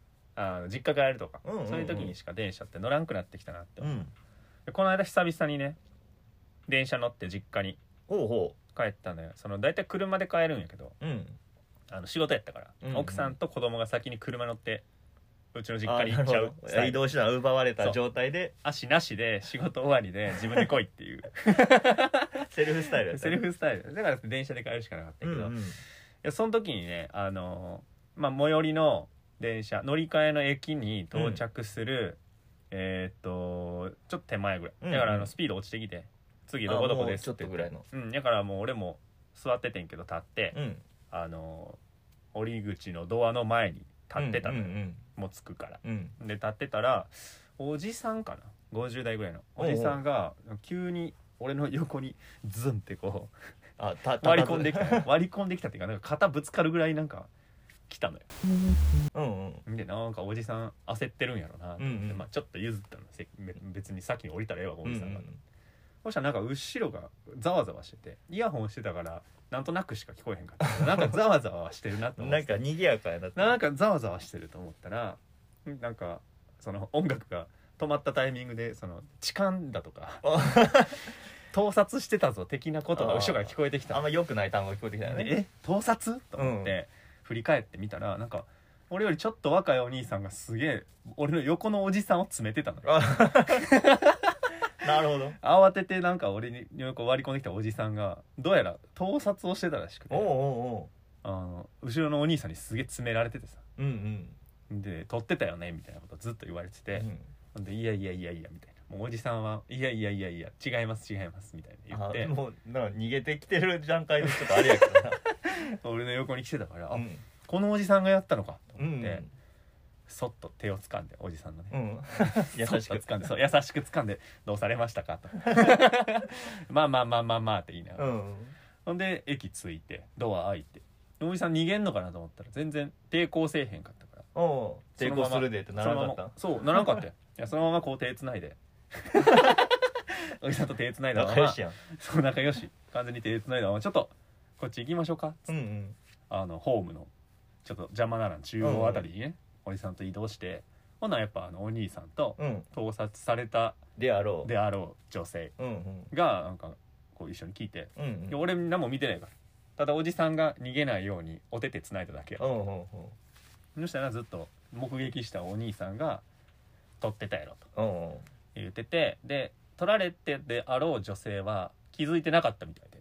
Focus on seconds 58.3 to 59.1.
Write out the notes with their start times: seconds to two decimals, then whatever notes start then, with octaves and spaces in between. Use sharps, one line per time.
58.43 F#3
58.68 D2
58.93 D3